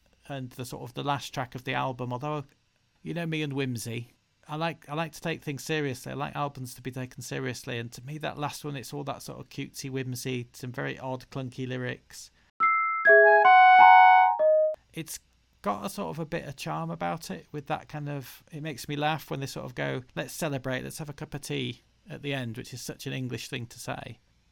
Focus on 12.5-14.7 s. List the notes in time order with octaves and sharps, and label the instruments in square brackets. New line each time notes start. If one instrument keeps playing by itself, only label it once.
[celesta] E6 C7
G#4 E5 G#6
[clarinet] G#5
[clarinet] F#5 [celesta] C6
[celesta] G#5 A#5 C6
D#5